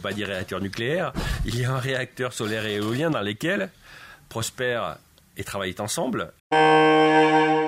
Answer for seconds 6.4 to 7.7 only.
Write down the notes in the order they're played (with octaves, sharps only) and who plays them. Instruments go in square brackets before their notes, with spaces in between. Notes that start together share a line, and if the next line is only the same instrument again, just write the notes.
[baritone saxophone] D#3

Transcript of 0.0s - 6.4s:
pas dire réacteur nucléaire, il y a un réacteur solaire et éolien dans lesquels prospèrent et travaillent ensemble